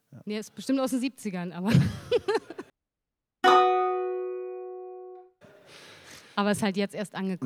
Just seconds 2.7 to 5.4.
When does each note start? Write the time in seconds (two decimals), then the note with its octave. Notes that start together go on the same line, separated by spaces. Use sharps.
3.44 F#4 B4 D#6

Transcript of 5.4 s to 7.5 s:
aber ist halt jetzt erst angekommen.